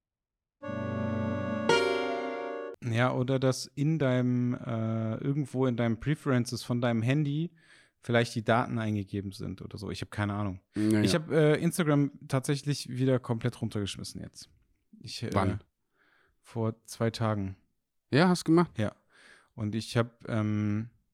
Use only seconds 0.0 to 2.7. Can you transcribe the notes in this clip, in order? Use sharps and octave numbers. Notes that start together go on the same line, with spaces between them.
G2 B2 A3 D4 C#5
C4 F#4 G4 A#4 F5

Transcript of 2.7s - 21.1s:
Ja, oder dass in deinem, äh, irgendwo in deinen Preferences von deinem Handy vielleicht die Daten eingegeben sind oder so. Ich habe keine Ahnung. Ja, Ich habe äh, Instagram tatsächlich wieder komplett runtergeschmissen jetzt. Ich, äh, Wann? Vor zwei Tagen. ja, hast gemacht. Ja. Und ich habe ähm,